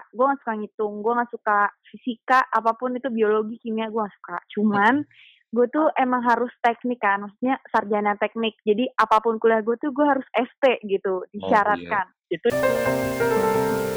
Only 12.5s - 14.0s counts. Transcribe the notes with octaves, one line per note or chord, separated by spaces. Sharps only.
C3 D5
C5
A#3
D5
C3 C5
C3
C3 A#4
A4
G3
A4
C3 A4
G3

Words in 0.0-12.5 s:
gue gak suka ngitung, gue gak suka fisika, apa pun itu biologi, kimia, gue gak suka. Cuman gue tuh emang harus teknik kan, maksudnya sarjana teknik. Jadi apa pun kuliah gue tuh gue harus ST gitu, disyaratkan. itu